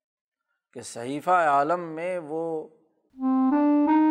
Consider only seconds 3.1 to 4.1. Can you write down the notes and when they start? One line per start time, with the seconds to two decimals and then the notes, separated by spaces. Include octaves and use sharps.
3.16 C4
3.52 D4
3.87 D#4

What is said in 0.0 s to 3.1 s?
کہ صحیفہ عالم میں وہ